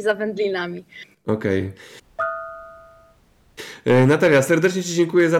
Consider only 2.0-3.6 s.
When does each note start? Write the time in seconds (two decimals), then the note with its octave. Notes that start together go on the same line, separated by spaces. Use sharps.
2.19 E5 D#6 F6 F#6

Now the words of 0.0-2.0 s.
za wędlinami. Okej.